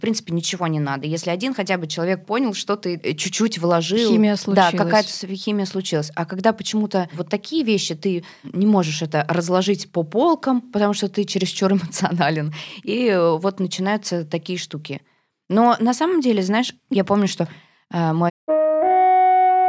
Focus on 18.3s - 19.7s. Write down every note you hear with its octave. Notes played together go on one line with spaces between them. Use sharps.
D#4
F#4